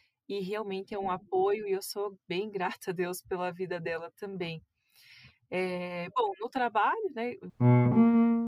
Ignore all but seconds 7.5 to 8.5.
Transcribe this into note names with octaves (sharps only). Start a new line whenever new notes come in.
B2
A#3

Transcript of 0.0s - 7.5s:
e realmente é um apoio e eu sou bem grata a Deus pela vida dela também. É, bom, no trabalho, né,